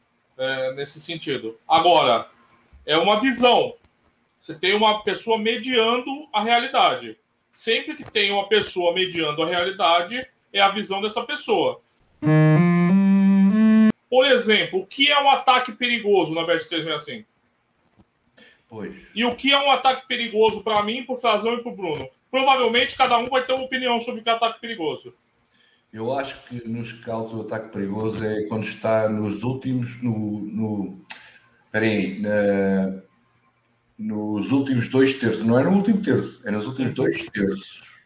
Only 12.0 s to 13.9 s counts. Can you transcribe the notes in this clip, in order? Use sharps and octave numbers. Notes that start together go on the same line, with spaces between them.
D#3
F3
G3
A3